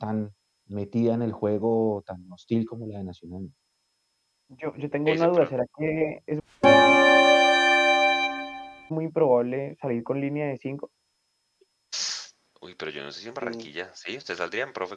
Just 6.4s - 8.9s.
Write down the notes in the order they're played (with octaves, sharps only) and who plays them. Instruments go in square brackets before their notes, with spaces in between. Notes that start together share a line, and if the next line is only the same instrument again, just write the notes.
[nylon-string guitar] C#4 [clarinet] F4 [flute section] D5 [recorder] G5